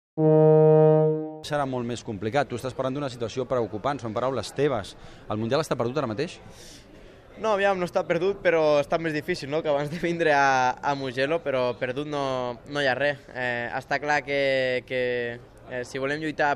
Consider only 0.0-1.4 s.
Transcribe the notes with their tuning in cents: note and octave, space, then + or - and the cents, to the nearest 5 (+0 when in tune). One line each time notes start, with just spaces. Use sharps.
D#3 -5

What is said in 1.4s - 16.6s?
serà molt més complicat. Tu estàs parlant d'una situació preocupant, són paraules teves. El Mundial està perdut ara mateix? No, aviam, no està perdut, però està més difícil no? que abans de vindre a, a Mugello, però perdut no, no hi ha res. Eh, està clar que, que eh, si volem lluitar